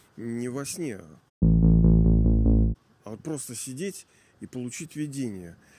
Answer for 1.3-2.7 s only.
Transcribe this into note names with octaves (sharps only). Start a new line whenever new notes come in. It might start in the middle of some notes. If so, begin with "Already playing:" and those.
A1
A1
A1
A1
A1
A1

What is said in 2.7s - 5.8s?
а вот просто сидеть и получить видение.